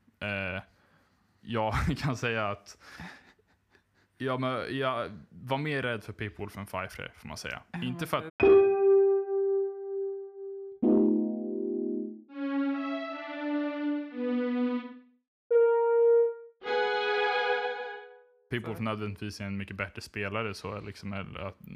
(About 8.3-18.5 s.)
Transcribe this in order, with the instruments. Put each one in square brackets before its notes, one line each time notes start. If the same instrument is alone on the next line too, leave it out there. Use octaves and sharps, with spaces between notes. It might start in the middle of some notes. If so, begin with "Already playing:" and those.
[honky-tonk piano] G4 D#7
[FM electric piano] A3 B3 D#4 F4 G4
[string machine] C#4
E5
D4
B3
[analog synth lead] A#4
[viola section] G#4 B4 F#5 G#5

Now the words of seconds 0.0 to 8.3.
Eh, jag kan säga att jag, jag var mer rädd för Pipwolf än Pfeiffer, får man säga. Ja, Inte för att?